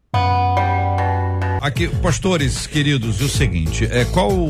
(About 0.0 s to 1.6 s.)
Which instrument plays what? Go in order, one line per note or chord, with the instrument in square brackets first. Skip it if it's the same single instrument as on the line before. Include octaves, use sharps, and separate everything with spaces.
[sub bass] F#2 [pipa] B3
[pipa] G3
B2
B2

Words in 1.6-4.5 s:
Aqui, pastores queridos, o seguinte, é, qual,